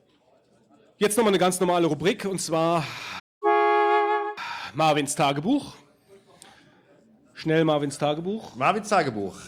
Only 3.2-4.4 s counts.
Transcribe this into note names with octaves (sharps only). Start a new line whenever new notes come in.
F4 G#4 C#6